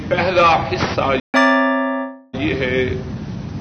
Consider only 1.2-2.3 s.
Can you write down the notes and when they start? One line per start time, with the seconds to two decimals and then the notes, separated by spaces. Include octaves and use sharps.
1.34 C4 C#5 E5 A#5 D6 A6